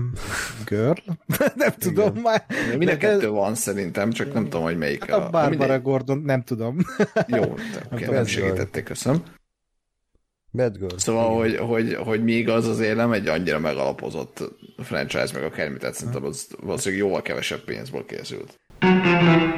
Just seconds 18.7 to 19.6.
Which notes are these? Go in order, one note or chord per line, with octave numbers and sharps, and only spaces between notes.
F#3
F3
F3
E3